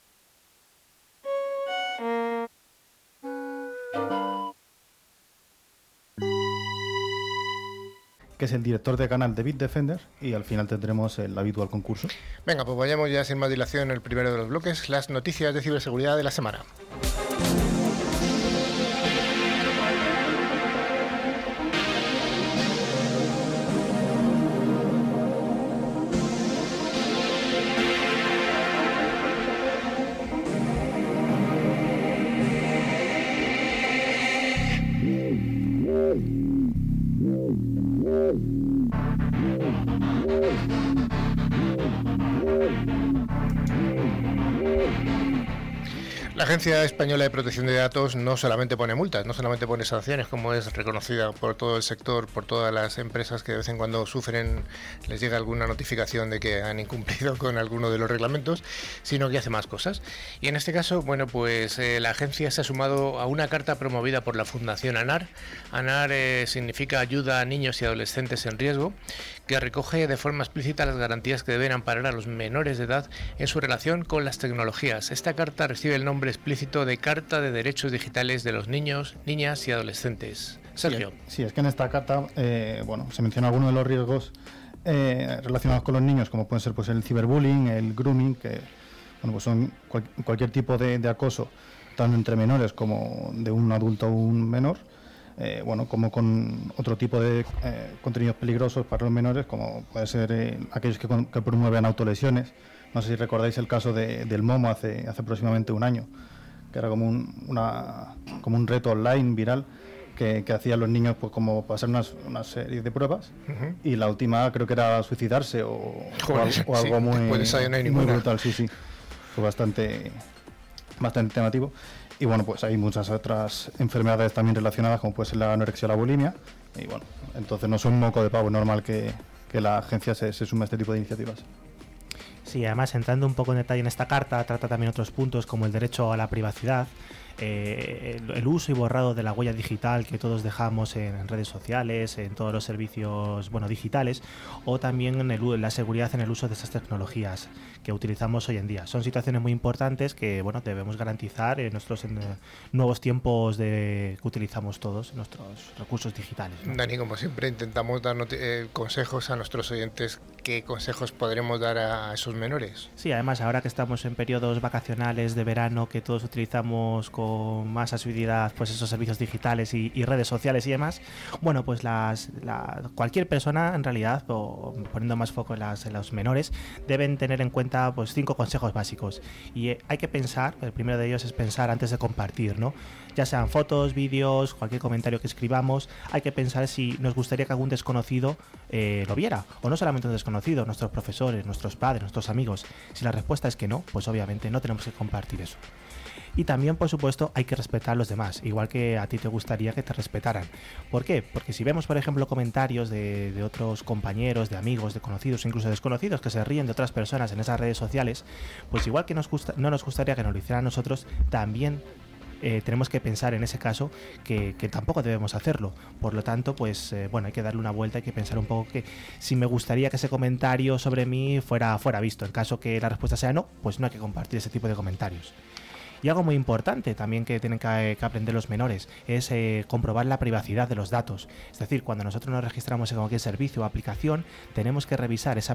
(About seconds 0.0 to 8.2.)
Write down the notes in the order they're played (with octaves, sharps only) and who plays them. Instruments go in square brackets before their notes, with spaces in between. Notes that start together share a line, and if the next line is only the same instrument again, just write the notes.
[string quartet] C#5
F#5
A#3
[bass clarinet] C#4 [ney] B4
[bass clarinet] G#2 [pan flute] C#4 [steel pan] A#4 D5 F5
[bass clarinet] G3 [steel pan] D4 F5 [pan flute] B5
[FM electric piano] G#2 G4 [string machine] B5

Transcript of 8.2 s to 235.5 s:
que es el director de canal de Bitdefender, y al final tendremos el habitual concurso. Venga, pues vayamos ya sin más dilación el primero de los bloques, las noticias de ciberseguridad de la semana. Agencia Española de Protección de Datos no solamente pone multas, no solamente pone sanciones, como es reconocida por todo el sector, por todas las empresas que de vez en cuando sufren, les llega alguna notificación de que han incumplido con alguno de los reglamentos, sino que hace más cosas. Y en este caso, bueno, pues eh, la agencia se ha sumado a una carta promovida por la Fundación ANAR. ANAR eh, significa Ayuda a Niños y Adolescentes en Riesgo, que recoge de forma explícita las garantías que deben amparar a los menores de edad en su relación con las tecnologías. Esta carta recibe el nombre explícito de Carta de Derechos Digitales de los Niños, Niñas y Adolescentes. Sergio. Sí, es que en esta carta eh, bueno, se menciona algunos de los riesgos eh, relacionados con los niños, como pueden ser pues, el ciberbullying, el grooming, que bueno, pues son cualquier tipo de, acoso, tanto entre menores como de un adulto o un menor. Eh, bueno, como con otro tipo de contenidos peligrosos para los menores, como puede ser aquellos que, que, promueven autolesiones. No sé si recordáis el caso de, del Momo hace, hace aproximadamente un año, que era como un, una, como un reto online viral que, hacían los niños pues como pasar una serie de pruebas y la última creo que era suicidarse o, algo, muy, muy brutal, sí, sí. Fue bastante, bastante temativo. Y bueno, pues hay muchas otras enfermedades también relacionadas, como puede ser la anorexia o la bulimia. Y bueno, entonces no son un moco de pavo, normal que, la agencia se, se sume a este tipo de iniciativas. Sí, además entrando un poco en detalle en esta carta, trata también otros puntos como el derecho a la privacidad, eh, el, uso y borrado de la huella digital que todos dejamos en, redes sociales, en todos los servicios bueno, digitales, o también en el, la seguridad en el uso de estas tecnologías que utilizamos hoy en día. Son situaciones muy importantes que bueno, debemos garantizar en nuestros nuevos tiempos de, que utilizamos todos nuestros recursos digitales. Dani, como siempre, intentamos dar eh, consejos a nuestros oyentes. ¿Qué consejos podremos dar a esos menores? Sí, además, ahora que estamos en periodos vacacionales de verano, que todos utilizamos con más asiduidad pues esos servicios digitales y, redes sociales y demás, bueno, pues las, cualquier persona en realidad, poniendo más foco en, las, los menores, deben tener en cuenta pues cinco consejos básicos. Y eh, hay que pensar, el primero de ellos es pensar antes de compartir, ¿no? Ya sean fotos, vídeos, cualquier comentario que escribamos, hay que pensar si nos gustaría que algún desconocido eh, lo viera, o no solamente un desconocido, nuestros profesores, nuestros padres, nuestros amigos. Si la respuesta es que no, pues obviamente no tenemos que compartir eso. Y también, por supuesto, hay que respetar a los demás, igual que a ti te gustaría que te respetaran. ¿Por qué? Porque si vemos, por ejemplo, comentarios de, otros compañeros, de amigos, de conocidos, incluso desconocidos que se ríen de otras personas en esas redes sociales, pues igual que no nos gustaría que nos lo hicieran a nosotros, también eh, tenemos que pensar en ese caso que, tampoco debemos hacerlo. Por lo tanto, pues eh, bueno, hay que darle una vuelta, hay que pensar un poco que si me gustaría que ese comentario sobre mí fuera, fuera visto. En caso que la respuesta sea no, pues no hay que compartir ese tipo de comentarios. Y algo muy importante también que tienen que, aprender los menores es eh, comprobar la privacidad de los datos. Es decir, cuando nosotros nos registramos en cualquier servicio o aplicación, tenemos que revisar esa